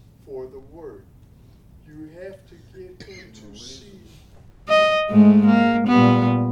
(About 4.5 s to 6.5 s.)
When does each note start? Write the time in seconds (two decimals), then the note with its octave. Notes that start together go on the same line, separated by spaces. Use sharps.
4.69 D#5
5.10 G#2 G#3 A3
5.46 A#3
5.87 A#2 G3 B3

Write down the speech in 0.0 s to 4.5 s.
for the word. You have to get him to see